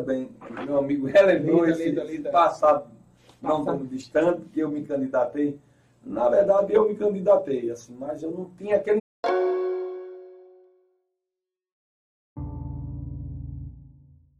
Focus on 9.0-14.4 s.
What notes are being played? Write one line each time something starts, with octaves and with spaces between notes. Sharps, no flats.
F#4 C#5 F5
A#1 E2 C#3 D4